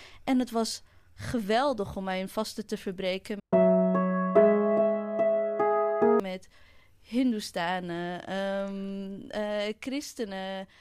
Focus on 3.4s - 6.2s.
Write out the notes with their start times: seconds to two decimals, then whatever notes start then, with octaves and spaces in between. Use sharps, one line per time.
3.53 F#3 E5
3.94 C#5
4.35 G#3 E5
4.77 E5
5.19 E5
5.59 G#4
6.01 A#3 G#4